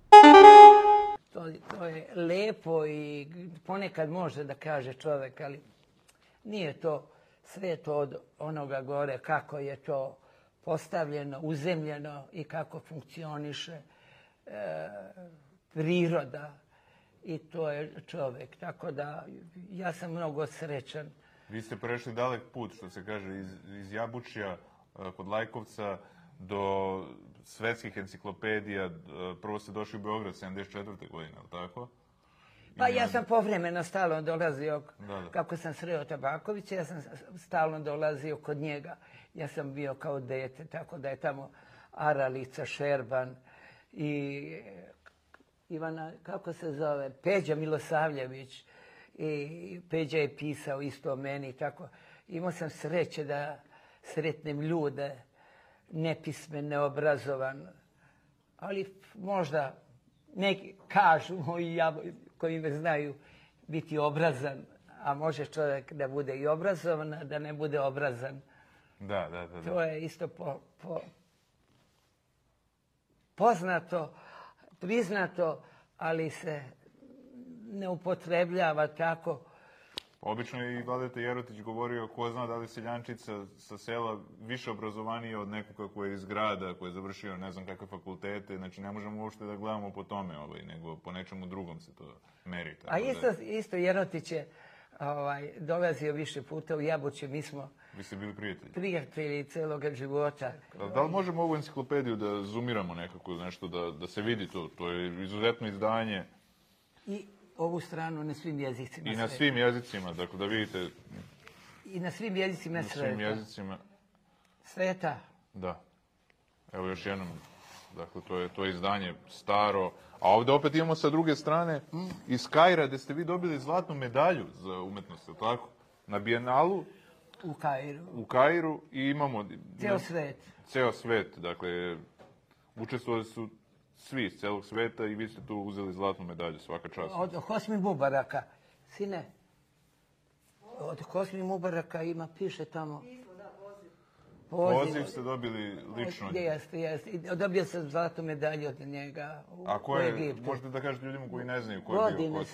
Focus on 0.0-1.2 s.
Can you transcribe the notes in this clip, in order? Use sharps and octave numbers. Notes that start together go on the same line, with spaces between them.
G#4
D4
G4
G#4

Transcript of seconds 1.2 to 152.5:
To, to je lepo i ponekad može da kaže čovek, ali nije to sve to od onoga gore kako je to postavljeno, uzemljeno i kako funkcioniše e, priroda i to je čovek. Tako da ja sam mnogo srećan. Vi ste prešli dalek put, što se kaže, iz, iz Jabučja kod Lajkovca do svetskih enciklopedija, e, prvo ste došli u Beograd 74. godine, ali tako? Pa ja sam povremeno stalno dolazio, Da, da. kako sam sreo Tabakovića, ja sam stalno dolazio kod njega. Ja sam bio kao dete, tako da je tamo Aralica, Šerban i Ivana, kako se zove, Peđa Milosavljević. I Peđa je pisao isto o meni, tako. Imao sam sreće da sretnem ljude, nepismen, neobrazovan, ali možda neki kažu moji ja, koji me znaju biti obrazan, a može čovjek da bude i obrazovan, a da ne bude obrazan. Da, da, da. da. To je isto po, po, poznato, priznato, ali se ne upotrebljava tako. Obično je i Vladeta Jerotić govorio ko zna da li seljančica sa sela više obrazovanija od nekoga ko je iz grada, ko je završio ne znam kakve fakultete, znači ne možemo uopšte da gledamo po tome, ovaj, nego po nečemu drugom se to meri. Tako A isto, Da, isto Jerotić je ovaj, dolazio više puta u Jabuće, mi smo vi ste bili prijatelji. prijatelji celoga života. Da, da li možemo ovu enciklopediju da zoomiramo nekako, nešto da, da se vidi to? To je izuzetno izdanje I ovu stranu na svim jezicima i na sveta. svim jezicima, dakle da vidite I na svim jezicima na svim sveta. jezicima. Sveta. Da. Evo još jednom, dakle, to je to je izdanje staro. A ovde opet imamo sa druge strane iz Kaira, gde ste vi dobili zlatnu medalju za umetnost, tako? Na Bijenalu u Kairu. u Kairu i imamo... Ceo svet. Ceo svet, dakle, učestvovali su svi iz celog sveta i vi ste tu uzeli zlatnu medalju, svaka čast. Od Hosmi Mubaraka. Sine, od Hosmi Mubaraka ima, piše tamo. Poziv ste dobili lično. Jeste, jeste. Dobio sam zlatnu medalju od njega u, A ko u je, Egiptu. možete da kažete ljudima koji ne znaju ko je bio Godine, Kosov?